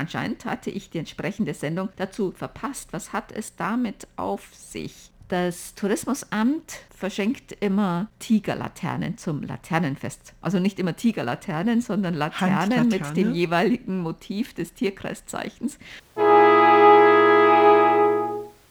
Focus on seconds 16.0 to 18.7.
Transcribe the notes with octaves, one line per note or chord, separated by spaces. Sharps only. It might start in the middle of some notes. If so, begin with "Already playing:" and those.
A#2 E4 G#4